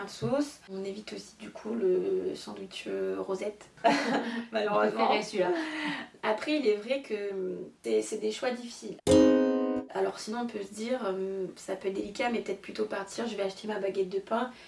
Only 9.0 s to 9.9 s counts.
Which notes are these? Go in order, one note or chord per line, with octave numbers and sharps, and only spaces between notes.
B3 C4 D#4 G#4 C5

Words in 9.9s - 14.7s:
Alors sinon on peut se dire euh, ça peut être délicat mais peut-être plutôt partir je vais acheter ma baguette de pain